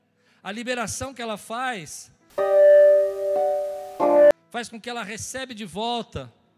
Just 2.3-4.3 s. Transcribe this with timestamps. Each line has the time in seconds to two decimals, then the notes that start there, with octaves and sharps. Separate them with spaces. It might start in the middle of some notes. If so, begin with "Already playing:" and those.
2.38 G4 D5 D#5 D#6
3.36 F#5
4.00 F3 G#3 D4 D6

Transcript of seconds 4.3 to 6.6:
faz com que ela recebe de volta